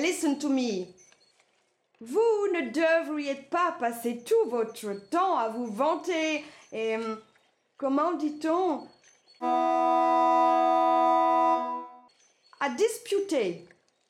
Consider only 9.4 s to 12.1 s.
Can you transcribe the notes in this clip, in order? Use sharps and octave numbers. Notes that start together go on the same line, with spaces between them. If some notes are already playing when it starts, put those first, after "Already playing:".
B3 E4